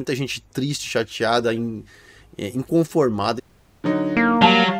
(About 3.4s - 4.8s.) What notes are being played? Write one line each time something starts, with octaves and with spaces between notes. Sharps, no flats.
D3 F#3 D#4
A#3
F#3 G3 F5 A5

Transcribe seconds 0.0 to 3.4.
Muita gente triste, chateada, in, é, inconformada.